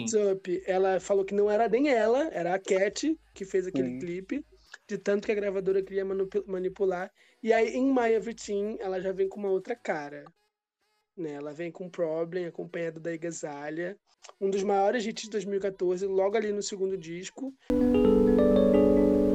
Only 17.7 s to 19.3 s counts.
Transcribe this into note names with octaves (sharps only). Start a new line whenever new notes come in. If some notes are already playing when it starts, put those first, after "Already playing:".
Already playing: B3 D4 B4
B3
G#4
G3 A4
B3
D5
G3
C#5
D4 G#4
D4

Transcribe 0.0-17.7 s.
Hands Up, ela falou que não era nem ela, era a Cat que fez aquele Sim. clipe, de tanto que a gravadora queria manipular. E aí, em My Everything, ela já vem com uma outra cara. Né? Ela vem com Problem, acompanhada da Igasalha. Um dos maiores hits de 2014, logo ali no segundo disco.